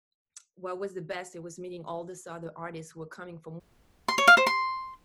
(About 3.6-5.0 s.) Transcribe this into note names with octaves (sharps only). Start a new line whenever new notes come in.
C6
C#5
F5
C5
C6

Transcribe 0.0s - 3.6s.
what was the best it was meeting all these other artists who were coming from